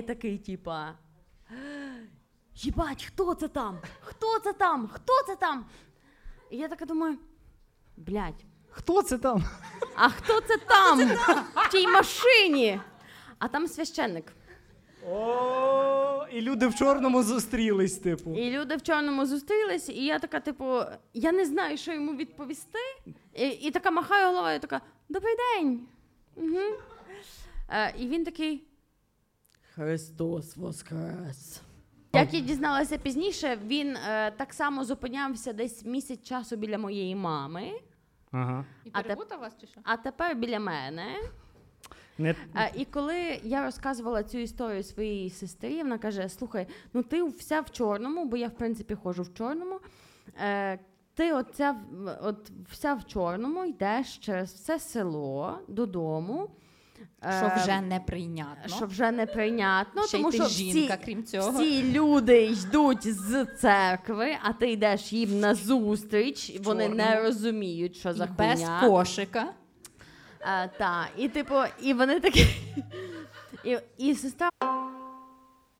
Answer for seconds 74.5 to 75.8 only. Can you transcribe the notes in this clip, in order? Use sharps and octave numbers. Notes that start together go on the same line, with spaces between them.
C4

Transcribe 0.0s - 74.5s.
такий, типа. Єбать, хто це там? Хто це там? Хто це там? І я така думаю, блядь, Хто це там? а хто це там? В тій машині? А там священник. О, і люди в чорному зустрілись, типу. І люди в чорному зустрілись, і я така, типу, я не знаю, що йому відповісти. І, і така махаю головою, така: Добрий день. Угу. Е, і він такий. Христос Воскрес. Як я дізналася пізніше, він е, так само зупинявся десь місяць часу біля моєї мами, Ага. І А перепутав вас чи що? а тепер біля мене. Не... А, і коли я розказувала цю історію своїй сестрі, вона каже: Слухай, ну ти вся в чорному, бо я в принципі ходжу в чорному. Е, ти оця, от вся в чорному йдеш через все село додому. Що Е, вже неприйнятно. що вже неприйнятно, Ще й тому ти що жінка, всі, крім цього. всі люди йдуть з церкви, а ти йдеш їм на зустріч, і вони не розуміють, що за І без хуйня. кошика. А, та, і типу, і вони такі. І, і сестра